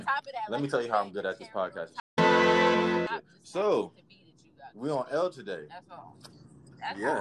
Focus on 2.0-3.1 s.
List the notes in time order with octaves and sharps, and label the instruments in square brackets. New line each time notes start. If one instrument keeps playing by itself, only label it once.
[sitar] F2 [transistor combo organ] A3 B4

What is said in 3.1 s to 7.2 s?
shit. So, happens to be that you got We on L today. That's all. That's Yeah.